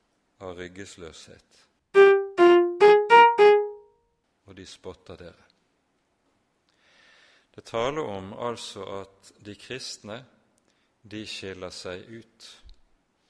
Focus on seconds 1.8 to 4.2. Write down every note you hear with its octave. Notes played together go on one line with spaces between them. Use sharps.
G4
F4
G#4
A#4
G#4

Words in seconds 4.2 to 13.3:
og de spotter dere. Det taler om altså at de kristne de skiller seg ut